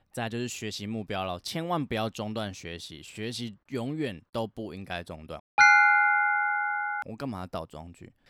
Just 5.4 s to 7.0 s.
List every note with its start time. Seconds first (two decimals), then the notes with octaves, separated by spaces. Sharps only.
5.58 G#5 F6 F#6 C7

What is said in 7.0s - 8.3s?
我干嘛要倒装句？